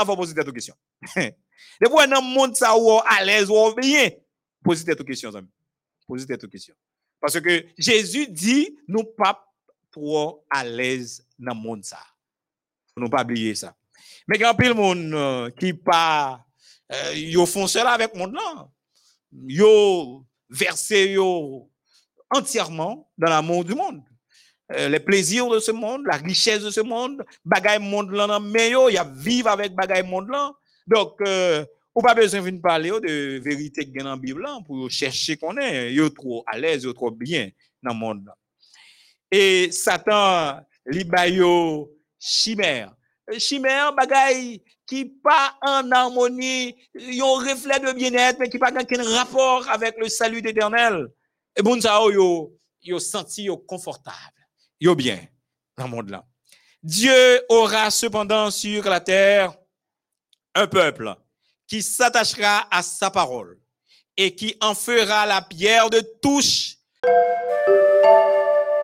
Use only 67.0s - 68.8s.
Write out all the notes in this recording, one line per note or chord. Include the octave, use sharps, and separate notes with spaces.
B4 F5
D5
G4
E5 A5